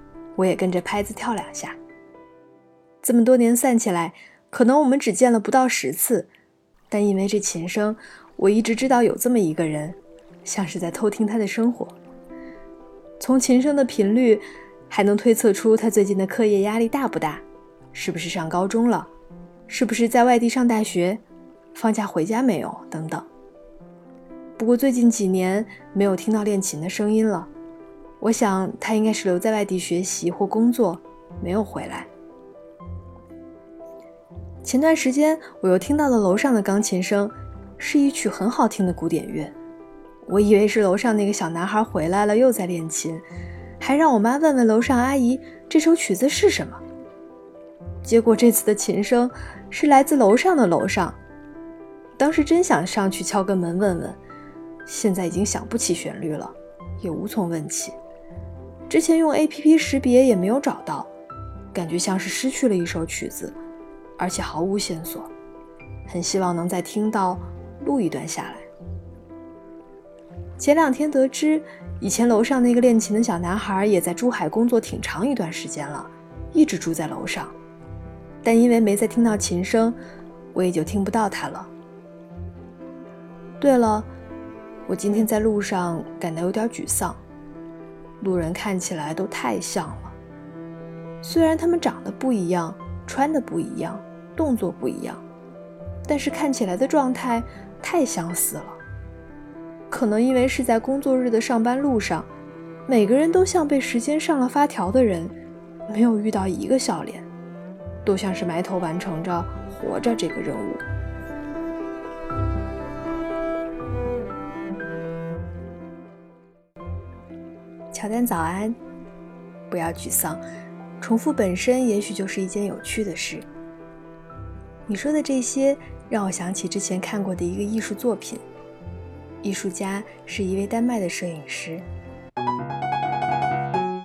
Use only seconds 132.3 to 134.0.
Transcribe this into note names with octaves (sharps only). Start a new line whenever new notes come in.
B2 G#5
B5
C#2
G#5
C#2 F#5
G#5
C#2 F#5
G#5
F#5
C#2 G#5
F#5
C#2
F#3 G#5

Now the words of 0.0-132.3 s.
我也跟着拍子跳两下。这么多年算起来，可能我们只见了不到十次，但因为这琴声，我一直知道有这么一个人，像是在偷听他的生活。从琴声的频率，还能推测出他最近的课业压力大不大，是不是上高中了，是不是在外地上大学，放假回家没有等等。不过最近几年没有听到练琴的声音了，我想他应该是留在外地学习或工作，没有回来。前段时间我又听到了楼上的钢琴声，是一曲很好听的古典乐。我以为是楼上那个小男孩回来了，又在练琴，还让我妈问问楼上阿姨这首曲子是什么。结果这次的琴声是来自楼上的楼上，当时真想上去敲个门问问，现在已经想不起旋律了，也无从问起。之前用 A P P 识别也没有找到，感觉像是失去了一首曲子，而且毫无线索。很希望能再听到，录一段下来。前两天得知，以前楼上那个练琴的小男孩也在珠海工作挺长一段时间了，一直住在楼上。但因为没再听到琴声，我也就听不到他了。对了，我今天在路上感到有点沮丧，路人看起来都太像了。虽然他们长得不一样，穿的不一样，动作不一样，但是看起来的状态太相似了。可能因为是在工作日的上班路上，每个人都像被时间上了发条的人，没有遇到一个笑脸，都像是埋头完成着活着这个任务。乔丹早安，不要沮丧，重复本身也许就是一件有趣的事。你说的这些让我想起之前看过的一个艺术作品。艺术家是一位丹麦的摄影师，